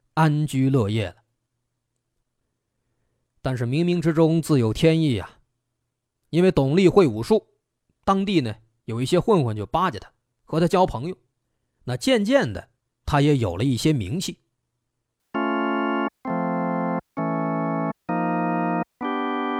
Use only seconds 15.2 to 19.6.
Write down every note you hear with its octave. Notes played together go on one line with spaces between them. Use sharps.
A3 C#4 F4
F3 A3 C4
E3 A3 C#4
F3 A#3 D#4
B3 D4 G4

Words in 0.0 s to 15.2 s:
安居乐业了。但是冥冥之中自有天意呀，因为董丽会武术，当地呢。有一些混混就巴结他，和他交朋友，那渐渐的，他也有了一些名气。